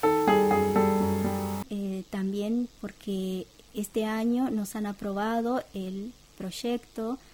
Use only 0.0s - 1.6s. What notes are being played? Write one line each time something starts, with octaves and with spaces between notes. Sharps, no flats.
D#3 A4
G3 G#4
F#2 G#4
G3 A4
F#2
G3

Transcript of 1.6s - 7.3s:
eh, también porque este año nos han aprobado el proyecto